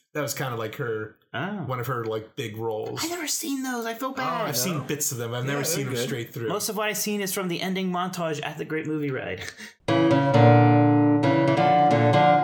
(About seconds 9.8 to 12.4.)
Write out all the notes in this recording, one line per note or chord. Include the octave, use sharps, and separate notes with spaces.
C#3 E3
C#3
A#2 D3
C#3 E3
E3
D3 F3
A#2 D3
D3 F3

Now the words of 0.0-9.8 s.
That was kind of like her, Oh. one of her like big roles. I've never seen those. I feel Oh, bad. I've seen bits of them. I've never they're seen them straight through. Most of what I've seen is from the ending montage at the Great Movie Ride.